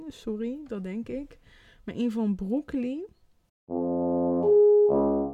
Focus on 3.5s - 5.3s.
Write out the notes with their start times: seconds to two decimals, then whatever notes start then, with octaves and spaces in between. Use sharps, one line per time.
3.70 F2
4.43 G#4
4.88 C#2